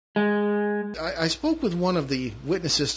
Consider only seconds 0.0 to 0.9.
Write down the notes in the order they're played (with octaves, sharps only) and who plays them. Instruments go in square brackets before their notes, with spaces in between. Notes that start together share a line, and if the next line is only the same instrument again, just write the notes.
[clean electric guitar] G#3